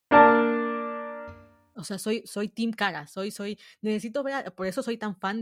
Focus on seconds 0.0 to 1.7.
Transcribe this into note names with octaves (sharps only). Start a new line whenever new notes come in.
A#3 D4 A#4 A5